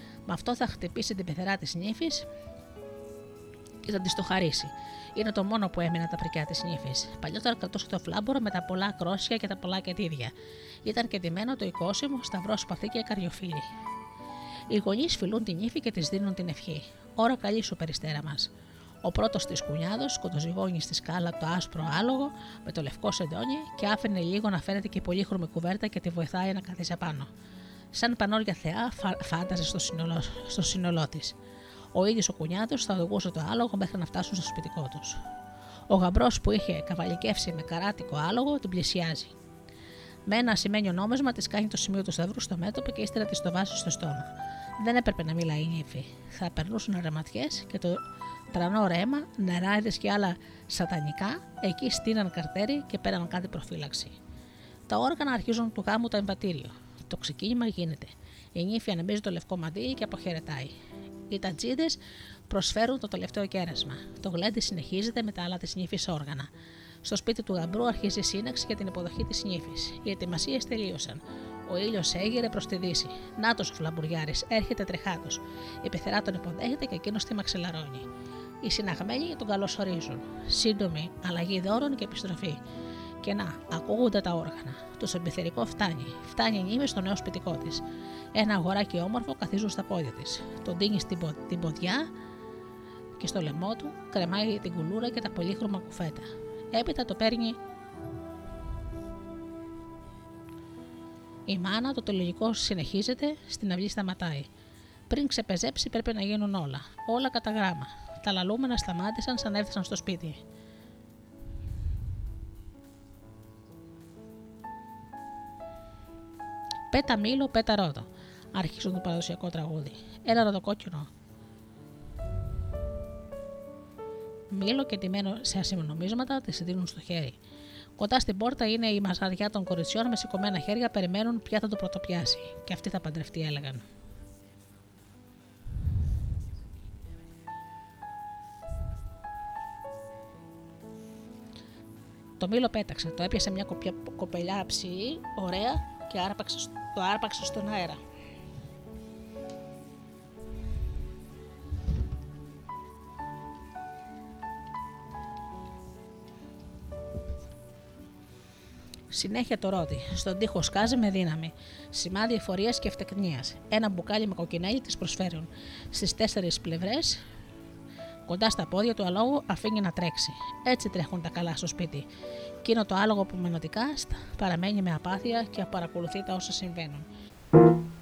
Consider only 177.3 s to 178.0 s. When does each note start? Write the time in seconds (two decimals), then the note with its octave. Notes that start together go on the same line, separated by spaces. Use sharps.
177.53 E3 A#3 F4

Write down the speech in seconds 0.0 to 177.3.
Με αυτό θα χτυπήσει την πεθερά της νύφης και θα της το χαρίσει. Είναι το μόνο που έμεινε τα πρικιά της νύφης. Παλιότερα κρατούσε το φλάμπορο με τα πολλά κρόσια και τα πολλά κετίδια. Ήταν κεντυμένο το οικόσιμο, σταυρό σπαθί και καριοφύλι. Οι γονείς φιλούν την νύφη και της δίνουν την ευχή. Ώρα καλή σου περιστέρα μας. Ο πρώτος της κουνιάδος σκοτοζυγώνει στη σκάλα το άσπρο άλογο με το λευκό σεντόνι και άφηνε λίγο να φαίνεται και η πολύχρωμη κουβέρτα και τη βοηθάει να καθίσει απάνω. Σαν πανόρια θεά φα... φάνταζε στο σύνολό, στο σύνολό της. Ο ίδιος ο κουνιάδος θα οδηγούσε το άλογο μέχρι να φτάσουν στο σπιτικό τους. Ο γαμπρός που είχε καβαλικεύσει με καράτικο άλογο την πλησιάζει. Με ένα ασημένιο νόμισμα της κάνει το σημείο του σταυρού στο μέτωπο και ύστερα της το βάζει στο στόμα. Δεν έπρεπε να μιλάει η νύφη. Θα περνούσαν ρεματιές και το τρανό ρέμα, νεράιδες και άλλα σατανικά, εκεί στείναν καρτέρι και πέραν κάτι προφύλαξη. Τα όργανα αρχίζουν του γάμου το εμβατήριο. Το ξεκίνημα γίνεται. Η νύφη ανεμπίζει το λευκό μαντίλι και αποχαιρετάει. Οι τατζίδε προσφέρουν το τελευταίο κέρασμα. Το γλέντι συνεχίζεται με τα άλλα της νύφης όργανα. Στο σπίτι του γαμπρού αρχίζει η σύναξη για την υποδοχή της νύφης. Οι ετοιμασίες τελείωσαν. Ο ήλιος έγειρε προς τη δύση. Νάτος ο φλαμπουριάρη, έρχεται τρεχάτος. Η πεθερά τον υποδέχεται και εκείνος τη μαξελαρώνει. Οι συναγμένοι τον καλωσορίζουν. Σύντομη αλλαγή δώρων και επιστροφή. Και να, ακούγονται τα όργανα. Το σεμπιθερικό φτάνει. Φτάνει η νύμη στο νέο σπιτικό της. Ένα αγοράκι όμορφο καθίζουν στα πόδια της. Τον τίνει στην, πο... την ποδιά και στο λαιμό του κρεμάει την κουλούρα και τα πολύχρωμα κουφέτα. Έπειτα το παίρνει Η μάνα, το τελογικό συνεχίζεται, στην αυλή σταματάει. Πριν ξεπεζέψει πρέπει να γίνουν όλα. Όλα κατά γράμμα. Τα λαλούμενα σταμάτησαν σαν έφτασαν στο σπίτι. Πέτα μήλο, πέτα ρόδο. Αρχίζουν το παραδοσιακό τραγούδι. Ένα ροδοκόκκινο. Μήλο και τιμένο σε ασημονομίσματα τη δίνουν στο χέρι. Κοντά στην πόρτα είναι η μασαριά των κοριτσιών με σηκωμένα χέρια, περιμένουν ποια θα το πρωτοπιάσει. Και αυτή θα παντρευτεί, έλεγαν. Το μήλο πέταξε, το έπιασε μια κοπιά, κοπελιά ψηλή, ωραία και άρπαξε, το άρπαξε στον αέρα. Συνέχεια το ρόδι. Στον τοίχο σκάζει με δύναμη. Σημάδι εφορίας και ευτεκνία. Ένα μπουκάλι με κοκκινέλι της προσφέρουν. Στις τέσσερις πλευρές, κοντά στα πόδια του αλόγου, αφήνει να τρέξει. Έτσι τρέχουν τα καλά στο σπίτι. Κίνο το άλογο που μενοτικά παραμένει με απάθεια και παρακολουθεί τα όσα συμβαίνουν.